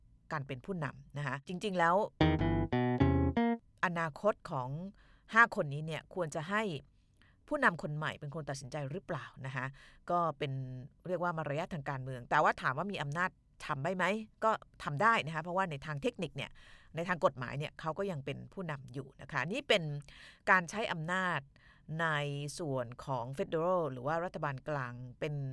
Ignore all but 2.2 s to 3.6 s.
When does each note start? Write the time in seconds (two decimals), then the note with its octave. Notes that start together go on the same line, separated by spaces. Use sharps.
2.21 E2 D#3
2.39 G1 E3
2.73 B2
3.00 E2 C3 C#4
3.37 A#3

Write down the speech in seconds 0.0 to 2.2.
การเป็นผู้นำนะคะจริงๆแล้ว